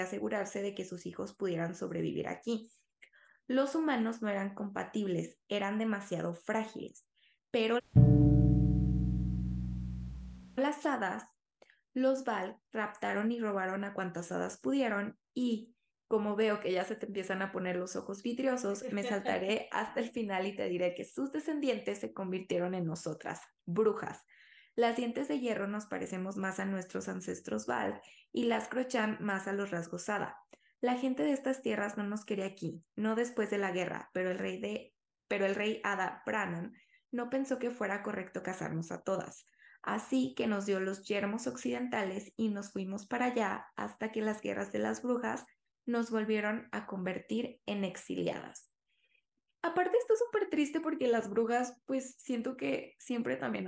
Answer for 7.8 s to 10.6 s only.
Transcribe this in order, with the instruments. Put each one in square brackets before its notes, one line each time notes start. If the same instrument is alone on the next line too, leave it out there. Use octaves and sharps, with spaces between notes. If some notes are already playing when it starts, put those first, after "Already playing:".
[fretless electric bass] B1 D3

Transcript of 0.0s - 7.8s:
asegurarse de que sus hijos pudieran sobrevivir aquí. Los humanos no eran compatibles, eran demasiado frágiles, pero